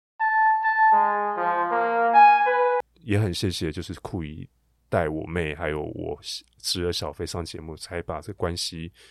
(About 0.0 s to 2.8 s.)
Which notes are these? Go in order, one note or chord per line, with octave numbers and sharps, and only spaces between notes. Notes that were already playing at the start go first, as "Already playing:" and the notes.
A5
A5
G#3
F3
A#3
G#5
B4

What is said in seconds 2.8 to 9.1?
也很谢谢，就是酷姨带我妹还有我侄儿小飞上节目，才把这关系。